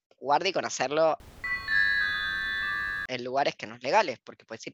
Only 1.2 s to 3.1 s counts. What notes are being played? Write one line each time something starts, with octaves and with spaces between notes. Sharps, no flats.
C#6 E6 G6 B6
A6
G#6
G#6
D#6 F#6 G6
D6 G6